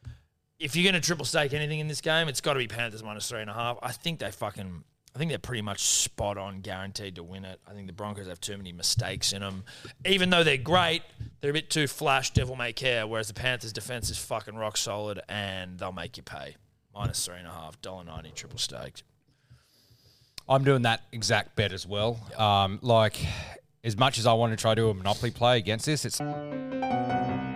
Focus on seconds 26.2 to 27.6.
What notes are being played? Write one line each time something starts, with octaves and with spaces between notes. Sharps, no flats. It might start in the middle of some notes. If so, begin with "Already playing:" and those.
Already playing: D3 F#5
D3
C4
C4
G5
B2 F#5
C2 F#5
C2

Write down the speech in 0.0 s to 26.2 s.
If you're going to triple stake anything in this game, it's got to be Panthers minus three and a half. I think they fucking, I think they're pretty much spot on, guaranteed to win it. I think the Broncos have too many mistakes in them. Even though they're great, they're a bit too flash, devil may care. Whereas the Panthers' defense is fucking rock solid, and they'll make you pay. Minus three and a half, dollar ninety, triple staked. I'm doing that exact bet as well. Um, like, as much as I want to try to do a monopoly play against this, it's